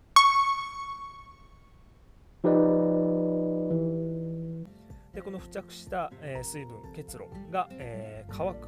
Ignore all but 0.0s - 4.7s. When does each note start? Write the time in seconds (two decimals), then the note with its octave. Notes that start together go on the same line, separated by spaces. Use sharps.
0.16 C#6
2.44 F3 D#4 G4 B4 D5 D#5
3.70 E3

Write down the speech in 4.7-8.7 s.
でこの付着した、えー、水分結露が、えー、乾く。